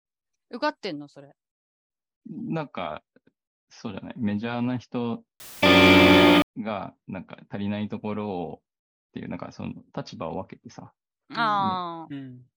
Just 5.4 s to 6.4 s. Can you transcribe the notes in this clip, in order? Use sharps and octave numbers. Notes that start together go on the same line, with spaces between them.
F#2 F3 D4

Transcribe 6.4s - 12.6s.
が、なんか足りないところを、っていう、なんかその立場を分けてさ、ああ、うん。